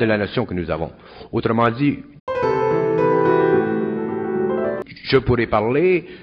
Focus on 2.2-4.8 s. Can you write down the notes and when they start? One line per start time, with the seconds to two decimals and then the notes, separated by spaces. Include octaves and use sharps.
2.28 C5
2.35 B4
2.42 C3 A4
2.71 E3
2.98 C3 B4
3.12 G4
3.25 E3 F#4
3.40 G4
3.53 A2 F#4
3.81 F#3
3.97 A4
4.08 A2 G4
4.24 F#4
4.35 F#3 G4
4.49 C5
4.57 E5
4.63 B2 D5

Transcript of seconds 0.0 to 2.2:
la notion que nous avons. Autrement dit,